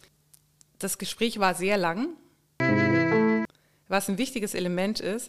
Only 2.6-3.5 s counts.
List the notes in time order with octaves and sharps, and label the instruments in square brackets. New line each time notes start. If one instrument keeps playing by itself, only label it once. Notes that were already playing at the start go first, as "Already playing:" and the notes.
Already playing: [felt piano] C3 [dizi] E4
[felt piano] G#2
E3
A3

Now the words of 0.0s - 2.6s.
Das Gespräch war sehr lang,